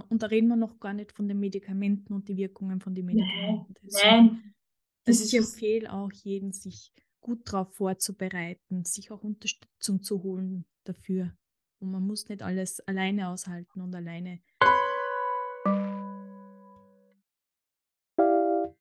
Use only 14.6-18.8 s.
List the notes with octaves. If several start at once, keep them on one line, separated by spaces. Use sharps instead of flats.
B4 C#5 B5 C6 F#6
G3
E4 G4 D5 F5